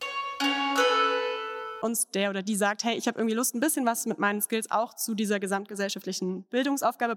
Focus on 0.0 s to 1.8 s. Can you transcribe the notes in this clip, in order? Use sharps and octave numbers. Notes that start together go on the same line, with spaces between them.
C#5
C#4 C#5
A4 B4 E6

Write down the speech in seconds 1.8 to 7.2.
uns, der oder die sagt, hey, ich habe irgendwie Lust, ein bisschen was mit meinen Skills auch zu dieser gesamtgesellschaftlichen Bildungsaufgabe